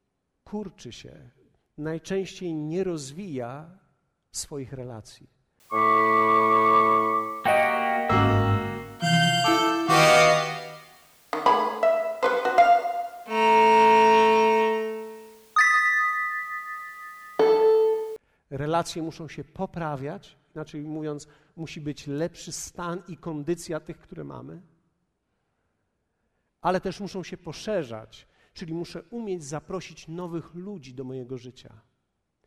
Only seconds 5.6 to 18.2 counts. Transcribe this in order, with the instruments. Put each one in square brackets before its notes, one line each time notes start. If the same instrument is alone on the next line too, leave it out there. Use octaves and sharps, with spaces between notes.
[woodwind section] A2 B5 C#6 D6
[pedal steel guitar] A#3 F#4 G4 [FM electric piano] D#5 F#5 G5
[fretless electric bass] G1 G#2 C#4 [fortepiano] A#3 F#4 [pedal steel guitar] E6
[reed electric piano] C3 E3 F3 [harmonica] F5 [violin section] G6
[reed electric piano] E4 D6 [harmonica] A4
[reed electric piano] D#3 [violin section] B3 D#5 F5 [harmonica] F#4 G4 D6
[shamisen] D#3
A3 G#4 B5
E5
G3 B4 C5
F#4
F5
[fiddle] A3 A#5
[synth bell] D#6 A6 B6
[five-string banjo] A4